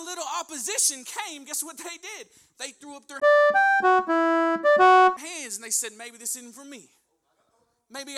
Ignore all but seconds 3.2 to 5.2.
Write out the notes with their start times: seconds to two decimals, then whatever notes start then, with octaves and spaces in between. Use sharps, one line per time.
3.23 D5
3.54 G5
3.83 F#4
4.08 E4
4.64 D5
4.79 F#4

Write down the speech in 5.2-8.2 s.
hands and they said, Maybe this isn't for me. Maybe